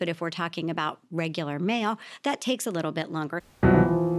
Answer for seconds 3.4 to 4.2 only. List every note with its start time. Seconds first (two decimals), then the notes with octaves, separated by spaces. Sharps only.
3.63 C2 B2 F3 F#3
3.74 E3
3.87 F3